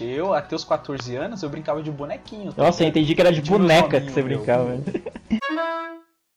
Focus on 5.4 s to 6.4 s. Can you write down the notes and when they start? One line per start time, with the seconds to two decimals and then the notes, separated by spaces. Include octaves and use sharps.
5.42 C#5
5.49 D#4
5.55 E4